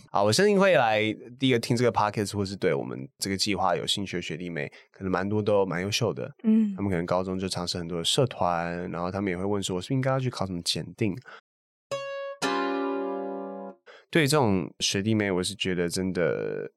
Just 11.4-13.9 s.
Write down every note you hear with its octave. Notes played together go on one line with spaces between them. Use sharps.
C#5
G3 C#4 F4 B4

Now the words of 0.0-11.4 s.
好，我相信会来 第一个听这个 podcast 或是对我们这个计划有兴趣的学弟妹，可能蛮多都蛮优秀的。嗯他们可能高中就尝试很多的社团，然后他们也会问说，我是不是应该要去考什么检定？